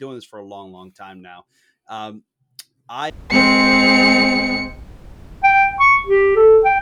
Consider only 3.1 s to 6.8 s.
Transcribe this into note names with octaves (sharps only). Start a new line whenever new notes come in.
G#3 C4 C#7
G5
C#6
G4
A4
G5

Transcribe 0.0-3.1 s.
doing this for a long, long time now. Um, I